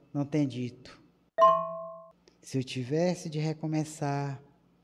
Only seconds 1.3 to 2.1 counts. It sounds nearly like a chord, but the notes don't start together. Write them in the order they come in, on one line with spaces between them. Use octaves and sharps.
E5 C6 A5 C#6